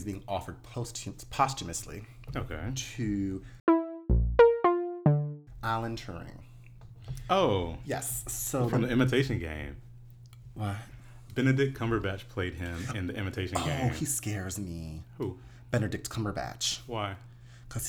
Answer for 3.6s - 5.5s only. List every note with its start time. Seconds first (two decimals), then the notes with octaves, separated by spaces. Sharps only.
3.68 E4
4.10 A#1
4.39 A#4
4.64 F4
5.06 D3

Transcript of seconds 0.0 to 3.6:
being offered post- posthumously Okay. to